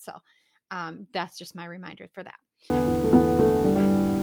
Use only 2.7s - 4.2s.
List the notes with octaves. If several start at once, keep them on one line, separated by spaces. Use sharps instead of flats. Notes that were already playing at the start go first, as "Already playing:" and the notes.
Already playing: E2 D3 B3
E2
A3
E2 B3
D3 A3
D3 G3
G3